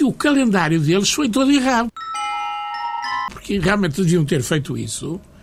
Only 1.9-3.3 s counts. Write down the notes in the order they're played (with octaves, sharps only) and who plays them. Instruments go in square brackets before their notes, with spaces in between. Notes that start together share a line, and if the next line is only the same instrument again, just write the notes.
[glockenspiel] E6 A#6
G#5 C7 F#7
[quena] A#5
[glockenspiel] A#6
[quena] B5 [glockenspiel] C6 A6 B6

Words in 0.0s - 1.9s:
o calendário deles foi todo errado,